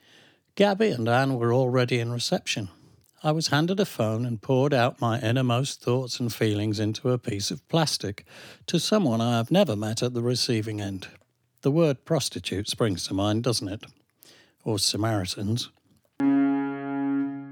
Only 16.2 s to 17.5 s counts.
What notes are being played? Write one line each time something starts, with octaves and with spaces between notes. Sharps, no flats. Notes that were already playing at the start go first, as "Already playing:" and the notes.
Already playing: C#3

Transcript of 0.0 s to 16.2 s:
Gabby and Anne were already in reception. I was handed a phone and poured out my innermost thoughts and feelings into a piece of plastic to someone I have never met at the receiving end. The word prostitute springs to mind, doesn't it? Or Samaritans.